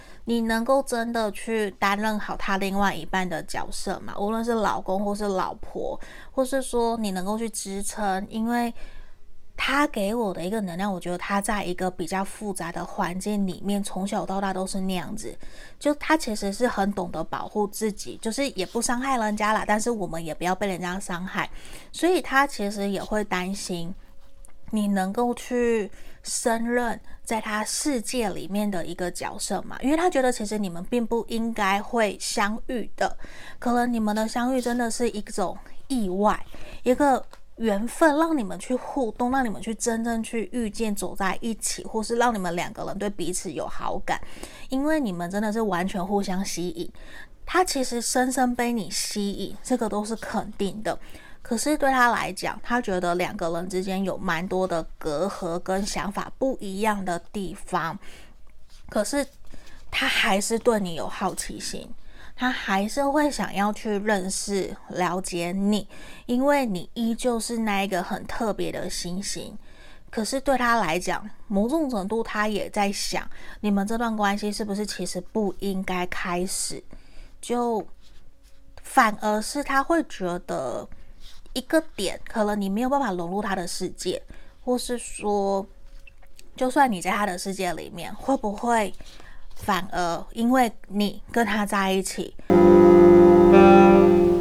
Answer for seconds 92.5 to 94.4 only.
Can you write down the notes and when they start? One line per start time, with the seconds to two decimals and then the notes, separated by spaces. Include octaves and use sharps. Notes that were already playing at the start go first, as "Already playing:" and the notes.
Already playing: G2 F3
93.52 G3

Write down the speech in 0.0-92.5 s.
你能够真的去担任好他另外一半的角色吗？无论是老公或是老婆，或是说你能够去支撑，因为他给我的一个能量，我觉得他在一个比较复杂的环境里面，从小到大都是那样子，就他其实是很懂得保护自己，就是也不伤害人家啦，但是我们也不要被人家伤害，所以他其实也会担心。你能够去胜任在他世界里面的一个角色吗？因为他觉得其实你们并不应该会相遇的，可能你们的相遇真的是一种意外，一个缘分，让你们去互动，让你们去真正去遇见，走在一起，或是让你们两个人对彼此有好感，因为你们真的是完全互相吸引。他其实深深被你吸引，这个都是肯定的。可是对他来讲，他觉得两个人之间有蛮多的隔阂跟想法不一样的地方。可是他还是对你有好奇心，他还是会想要去认识、了解你，因为你依旧是那一个很特别的星星。可是对他来讲，某种程度他也在想，你们这段关系是不是其实不应该开始？就反而是他会觉得。一个点，可能你没有办法融入他的世界，或是说，就算你在他的世界里面，会不会反而因为你跟他在一起，